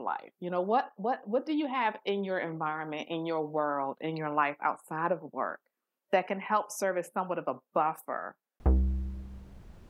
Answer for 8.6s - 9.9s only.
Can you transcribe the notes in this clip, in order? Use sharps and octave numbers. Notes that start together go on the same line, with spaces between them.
C2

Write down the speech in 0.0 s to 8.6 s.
life. You know, what what what do you have in your environment, in your world, in your life outside of work that can help serve as somewhat of a buffer